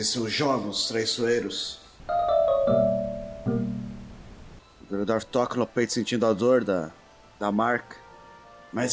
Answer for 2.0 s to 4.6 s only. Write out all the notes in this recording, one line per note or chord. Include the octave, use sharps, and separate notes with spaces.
D#5 F5
D#5
D5 E5
C#5 D#5
B2 G3 A#3 D5 E5
B2 G3 A#3